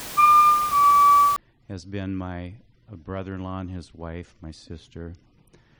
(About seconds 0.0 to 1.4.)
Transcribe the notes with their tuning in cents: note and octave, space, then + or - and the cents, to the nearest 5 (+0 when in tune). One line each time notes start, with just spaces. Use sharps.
D6 +40
D6 -35